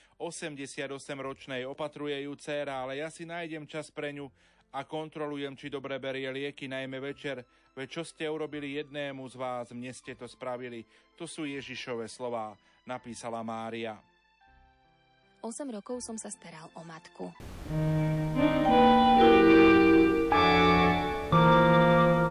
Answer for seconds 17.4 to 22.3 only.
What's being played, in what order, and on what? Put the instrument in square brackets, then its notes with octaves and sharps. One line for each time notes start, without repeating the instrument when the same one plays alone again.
[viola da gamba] D#3
C4 D4 D#4
[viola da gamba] A#3 B4 [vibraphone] G5
[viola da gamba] F#2 G4 [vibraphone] E4 F#4 A#4
[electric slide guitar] F2 G#5 [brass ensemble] D4 F#4 [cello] A4 C#5 [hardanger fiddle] E5 D6
[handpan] E3 [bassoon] F3 [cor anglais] A#3 [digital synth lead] D6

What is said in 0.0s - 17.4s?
88-ročnej, opatruje ju dcéra, ale ja si nájdem čas pre ňu a kontrolujem, či dobre berie lieky, najmä večer. Veď čo ste urobili jednému z vás, mne ste to spravili. To sú Ježišové slová, napísala Mária. 8 rokov som sa staral o matku.